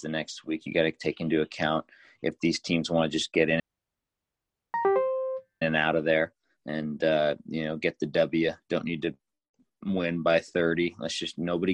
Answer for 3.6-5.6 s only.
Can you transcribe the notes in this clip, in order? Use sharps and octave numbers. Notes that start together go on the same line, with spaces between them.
A#5
G4
C5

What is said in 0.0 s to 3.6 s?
the next week. You got to take into account if these teams want to just get in